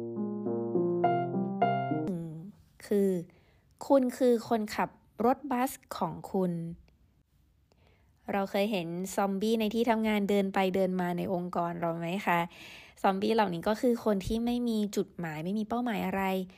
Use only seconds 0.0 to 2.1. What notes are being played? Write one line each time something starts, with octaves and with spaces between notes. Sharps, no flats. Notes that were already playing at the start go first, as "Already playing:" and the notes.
Already playing: A#2
G#3
A#2
F3
C3 F5
G3
C3 F5
D#3